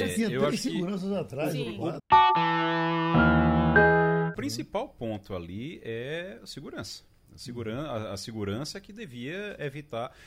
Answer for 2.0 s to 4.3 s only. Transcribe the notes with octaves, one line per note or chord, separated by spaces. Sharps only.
F#4 A5 D6
E3
D#2 F6
G#4 D#5 G6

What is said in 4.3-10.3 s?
principal ponto ali é a segurança. A segurança, a, a segurança que devia evitar.